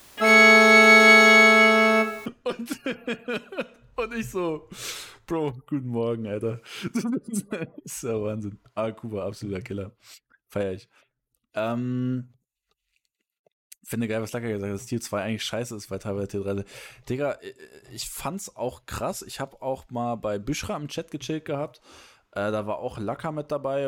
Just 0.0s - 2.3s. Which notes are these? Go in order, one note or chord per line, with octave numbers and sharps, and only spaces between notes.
A3 G#4 E6 C#7